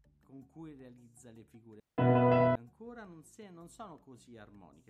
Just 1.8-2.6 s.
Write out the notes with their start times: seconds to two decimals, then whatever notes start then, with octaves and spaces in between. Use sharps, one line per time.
1.98 B2 B3 B4 E5
2.15 B4 E5
2.31 B4 E5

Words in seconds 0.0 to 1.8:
con cui realizza le figure.